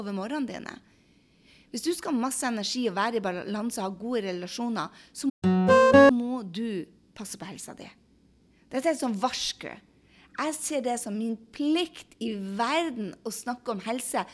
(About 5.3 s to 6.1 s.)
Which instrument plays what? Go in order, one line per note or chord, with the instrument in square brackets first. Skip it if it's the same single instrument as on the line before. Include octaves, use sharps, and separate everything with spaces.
[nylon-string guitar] F#3
[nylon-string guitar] A#3 [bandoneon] C5
[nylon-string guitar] C#4 [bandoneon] C#5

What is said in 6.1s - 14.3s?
må du passe på helsa di. Dette er et sånt varsku. Jeg ser det som min plikt i verden å snakke om helse.